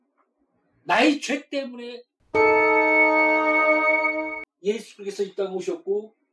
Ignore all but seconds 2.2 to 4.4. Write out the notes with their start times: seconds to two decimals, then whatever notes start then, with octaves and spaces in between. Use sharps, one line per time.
2.35 D#4 A4 C#7